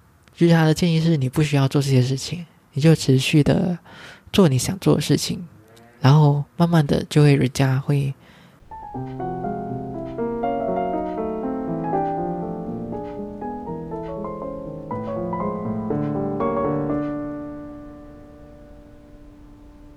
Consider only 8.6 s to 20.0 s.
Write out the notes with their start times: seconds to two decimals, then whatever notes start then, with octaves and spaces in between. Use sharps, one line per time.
8.71 A5
8.83 G#5
8.94 C3 G4 G5
9.19 F3 F#4 F#5
9.44 G#3 F5
9.70 C3
9.94 E4
10.18 A#3
10.43 C#4 F5
10.60 E5
10.68 F#3
10.76 F5
10.93 D#4
11.18 A3
11.43 C4
11.68 E3
11.84 G#5
11.93 D4 G4 G5
12.17 F3
12.42 A3
12.68 A#2
12.92 D4 G#4 G#5
13.17 G#3
13.41 B3 G#4 G#5
13.66 E3 A#4 A#5
13.91 E4 A4 A5
14.08 C#5 C#6
14.16 G#3
14.24 C5 C6
14.42 C#4 C5 C6
14.66 D#3
14.91 A2 B4 B5
15.07 C#5 C#6
15.16 F3
15.33 B5
15.40 G#3 C5 C6
15.65 A2
15.90 D3
16.15 G3
16.40 A#3 C#5 C#6
16.56 C#5 C#6
16.64 D3
16.90 D4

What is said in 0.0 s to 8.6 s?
就是他的建议是你不需要做这些事情，你就持续的做你想做的事情，然后慢慢的就会人家会